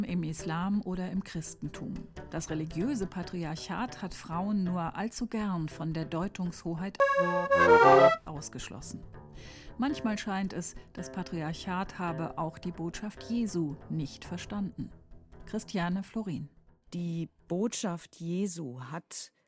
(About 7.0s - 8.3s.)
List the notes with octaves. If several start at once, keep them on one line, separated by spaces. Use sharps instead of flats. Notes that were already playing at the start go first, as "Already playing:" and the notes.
Already playing: C#5
F3
F2 C#5
C5
A#4
C#3 F3 G4
E5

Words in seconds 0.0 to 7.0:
im Islam oder im Christentum. Das religiöse Patriarchat hat Frauen nur allzu gern von der Deutungshoheit